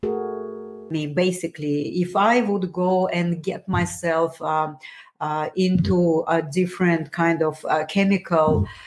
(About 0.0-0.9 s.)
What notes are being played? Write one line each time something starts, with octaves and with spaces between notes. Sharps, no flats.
A3 F#4 G#4 A#4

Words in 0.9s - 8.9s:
me basically if i would go and get myself um, uh, into a different kind of uh, chemical